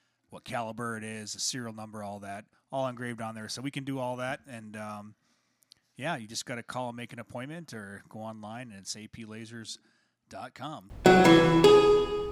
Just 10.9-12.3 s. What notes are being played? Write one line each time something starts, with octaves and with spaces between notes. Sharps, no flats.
F#3
E3
G#4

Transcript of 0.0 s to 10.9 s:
what caliber it is, the serial number, all that, all engraved on there. So we can do all that. And um, yeah, you just got to call and make an appointment or go online and it's aplasers.com.